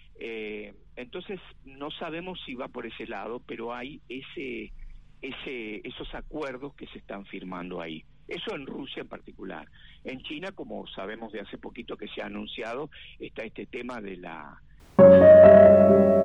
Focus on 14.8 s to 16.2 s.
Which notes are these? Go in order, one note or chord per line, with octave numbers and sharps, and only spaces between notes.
F#2 C#5
D#5
G3 E5
E5
G3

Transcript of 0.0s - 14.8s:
Eh, entonces no sabemos si va por ese lado, pero hay ese, ese, esos acuerdos que se están firmando ahí. Eso en Rusia en particular. En China, como sabemos de hace poquito que se ha anunciado, está este tema de la